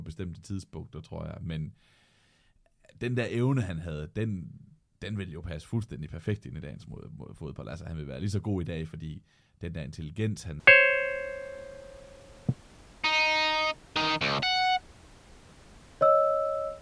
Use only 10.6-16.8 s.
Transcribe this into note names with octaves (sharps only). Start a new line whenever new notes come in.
C5 C#5
D#4
D#3 D#4
C#2
F#5
C#5 D#5 E6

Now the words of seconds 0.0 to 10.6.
bestemte tidspunkter, tror jeg. Men den der evne, han havde, den, den ville jo passe fuldstændig perfekt ind i dagens mod, mod fodbold. Altså, han vil være lige så god i dag, fordi den der intelligens, han